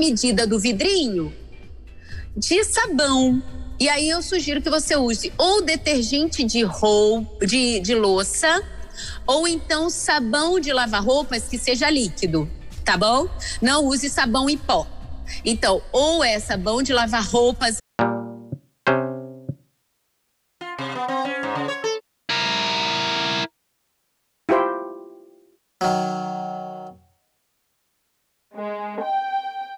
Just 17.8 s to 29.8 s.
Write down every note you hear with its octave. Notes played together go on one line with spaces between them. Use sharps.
A#2 G3
C3 C#4 C5
F4
C3
B3
C4
C#4
G#2
C#3
C#5
A4
E4 A#4
E4 F4 G4 C5 G5
D#3 F#3
G#3
G5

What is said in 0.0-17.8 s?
medida do vidrinho de sabão. E aí eu sugiro que você use ou detergente de roupa, de, de louça, ou então sabão de lavar roupas que seja líquido, tá bom? Não use sabão em pó. Então, ou é sabão de lavar roupas